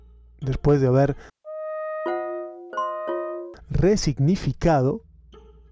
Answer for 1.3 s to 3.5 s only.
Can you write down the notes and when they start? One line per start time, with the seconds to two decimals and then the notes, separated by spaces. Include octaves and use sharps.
1.47 D#5
2.06 F4 C5 F#5
2.73 C5 D#5 C6
3.08 F4 C#5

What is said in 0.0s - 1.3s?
después de haber